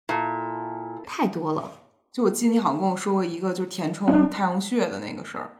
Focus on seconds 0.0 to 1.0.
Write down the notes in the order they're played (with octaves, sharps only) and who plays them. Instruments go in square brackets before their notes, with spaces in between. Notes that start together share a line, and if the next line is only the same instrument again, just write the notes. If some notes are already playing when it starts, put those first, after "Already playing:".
[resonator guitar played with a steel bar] A#2 [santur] E4 A4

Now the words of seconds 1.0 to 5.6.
太多了。就我记得你好像跟我说过一个，就是填充太阳穴的那个事儿。